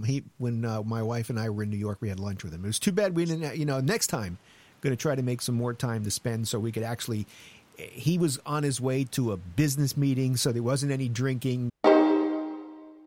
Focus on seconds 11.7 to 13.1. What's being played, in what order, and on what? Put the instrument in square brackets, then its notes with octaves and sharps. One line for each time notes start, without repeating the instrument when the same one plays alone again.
[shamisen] D#4 G4 C5